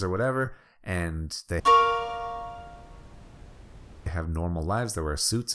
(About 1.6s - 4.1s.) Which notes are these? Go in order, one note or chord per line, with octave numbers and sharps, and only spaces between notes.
A#4 D5 F5 C#6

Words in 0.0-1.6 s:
or whatever. And they